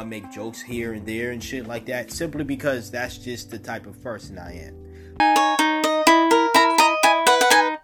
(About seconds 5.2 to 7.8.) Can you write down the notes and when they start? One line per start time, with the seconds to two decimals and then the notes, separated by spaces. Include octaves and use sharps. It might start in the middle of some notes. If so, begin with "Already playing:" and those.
Already playing: D#4 G#5
5.36 C#5
5.59 D#4
5.84 D#5
6.07 E4
6.31 A#4
6.54 E4 A#5
6.78 D#5 A#5
7.03 E4 G#5
7.27 B4 F#5
7.41 F#5
7.50 D#4 G#5